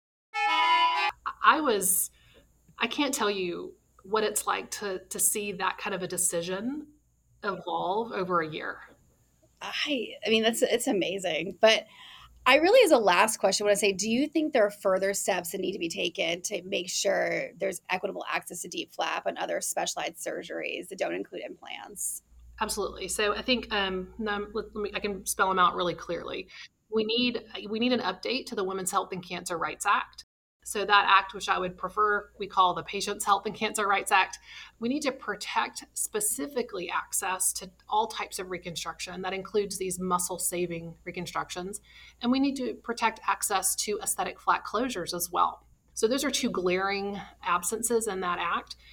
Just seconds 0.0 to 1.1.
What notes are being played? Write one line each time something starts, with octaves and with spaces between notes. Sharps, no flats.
A4 G#5
D#4 B5
F4
G4 G#5